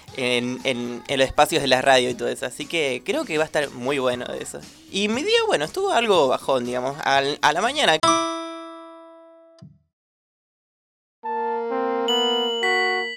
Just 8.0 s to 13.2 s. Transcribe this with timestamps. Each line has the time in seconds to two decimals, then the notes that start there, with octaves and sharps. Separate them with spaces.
8.03 E4 D6
11.24 A#3 A5
11.71 C4
12.08 B3 F#7
12.63 F#4 B6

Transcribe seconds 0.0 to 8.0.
en, en, los espacios de la radio y todo eso. Así que creo que va a estar muy bueno eso. Y mi día, bueno, estuvo algo bajón, digamos, a la mañana.